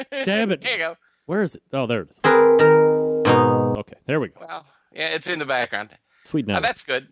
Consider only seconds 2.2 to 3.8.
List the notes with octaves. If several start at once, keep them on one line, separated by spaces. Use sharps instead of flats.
C4 G#4 A#4 B4
D#3 A#4
G#2 B2 D#4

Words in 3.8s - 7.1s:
Okay, there we go. Well, yeah, it's in the background. Sweet Uh, now. that's good.